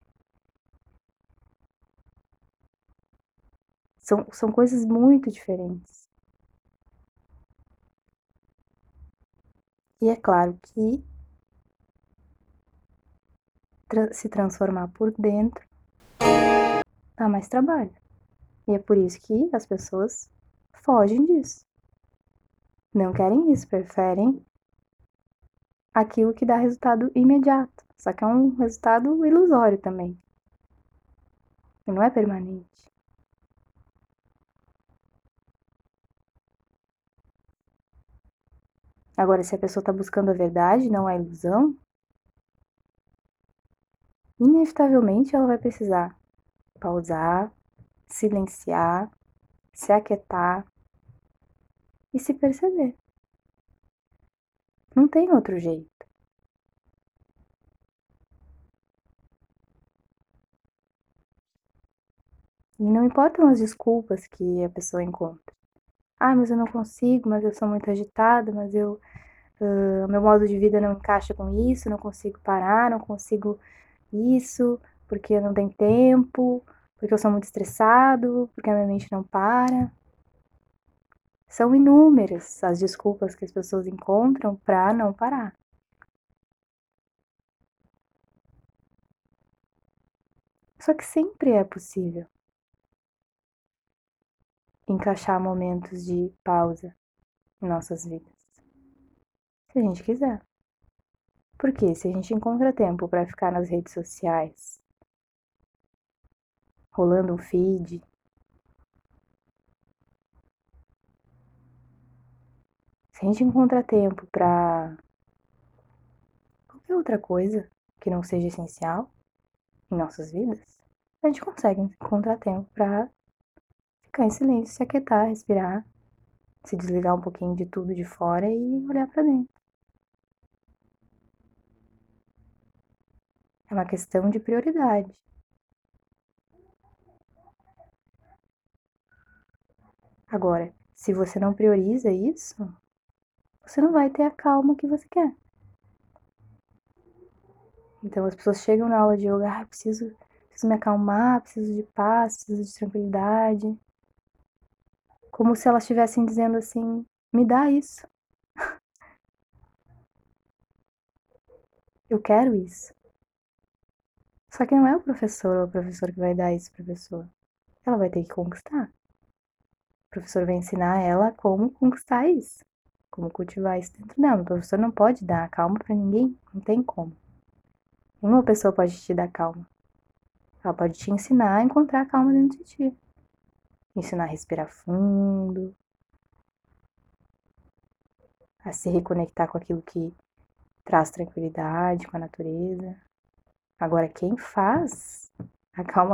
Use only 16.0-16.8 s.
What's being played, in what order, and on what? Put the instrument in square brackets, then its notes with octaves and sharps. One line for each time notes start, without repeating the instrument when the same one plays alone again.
[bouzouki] E3 G#3 [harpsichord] A#3 D#4 [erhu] G#4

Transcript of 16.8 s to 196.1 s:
dá mais trabalho. E é por isso que as pessoas fogem disso. Não querem isso, preferem aquilo que dá resultado imediato. Só que é um resultado ilusório também. E não é permanente. Agora, se a pessoa está buscando a verdade, não a ilusão, inevitavelmente ela vai precisar pausar, silenciar, se aquietar e se perceber. Não tem outro jeito. E não importam as desculpas que a pessoa encontra. Ah, mas eu não consigo, mas eu sou muito agitada, mas eu. Uh, meu modo de vida não encaixa com isso, não consigo parar, não consigo isso, porque não tenho tempo, porque eu sou muito estressado, porque a minha mente não para. São inúmeras as desculpas que as pessoas encontram para não parar. Só que sempre é possível encaixar momentos de pausa em nossas vidas. Se a gente quiser. Porque se a gente encontra tempo para ficar nas redes sociais, rolando um feed, se a gente encontra tempo para qualquer outra coisa que não seja essencial em nossas vidas, a gente consegue encontrar tempo para ficar em silêncio, se aquietar, respirar, se desligar um pouquinho de tudo de fora e olhar para dentro. É uma questão de prioridade. Agora, se você não prioriza isso, você não vai ter a calma que você quer. Então as pessoas chegam na aula de yoga, ah, preciso, preciso me acalmar, preciso de paz, preciso de tranquilidade como se elas estivessem dizendo assim: me dá isso. Eu quero isso. Só que não é o professor ou o professor que vai dar isso para a pessoa. Ela vai ter que conquistar. O professor vai ensinar ela como conquistar isso, como cultivar isso dentro dela. O professor não pode dar calma para ninguém, não tem como. Nenhuma pessoa pode te dar calma. Ela pode te ensinar a encontrar a calma dentro de ti ensinar a respirar fundo, a se reconectar com aquilo que traz tranquilidade com a natureza. Agora, quem faz a calma